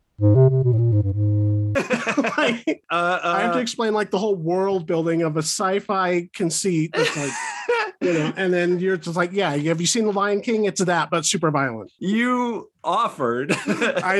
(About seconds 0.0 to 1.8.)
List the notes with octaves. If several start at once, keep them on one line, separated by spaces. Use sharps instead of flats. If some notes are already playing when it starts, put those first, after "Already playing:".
G#2
C3
C3
B2
A2
A#2
G#2
G2
G#2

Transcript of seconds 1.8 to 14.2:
Like, uh, uh, I have to explain like the whole world building of a sci-fi conceit. That's like, you know, and then you're just like, yeah, have you seen The Lion King? It's that, but super violent. you offered. I